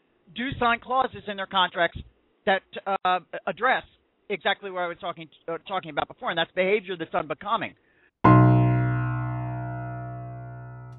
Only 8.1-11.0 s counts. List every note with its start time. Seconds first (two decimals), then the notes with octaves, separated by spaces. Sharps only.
8.24 B1 C6